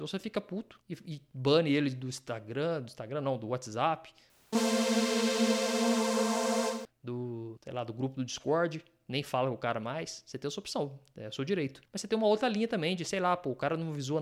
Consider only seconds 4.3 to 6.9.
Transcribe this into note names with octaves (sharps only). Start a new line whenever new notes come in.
A3 A#3 C5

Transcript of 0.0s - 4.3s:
Ou você fica puto e, e bane ele do Instagram, do Instagram não, do WhatsApp,